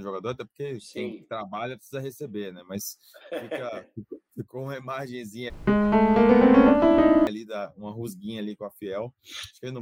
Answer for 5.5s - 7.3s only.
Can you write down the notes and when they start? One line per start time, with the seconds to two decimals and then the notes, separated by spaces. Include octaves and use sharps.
5.67 G#3
5.92 A3
6.16 A#3
6.29 B3
6.41 C4
6.54 C#4
6.66 D4
6.82 E4
6.98 D#4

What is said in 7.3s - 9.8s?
ali, da, uma rusguinha ali com a Fiel. Acho que ele não